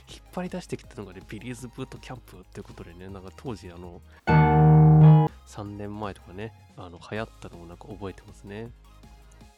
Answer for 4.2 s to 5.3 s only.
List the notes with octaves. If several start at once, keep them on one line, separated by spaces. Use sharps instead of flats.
D#2 D#3 F#5 A5
D#3 G#5 B5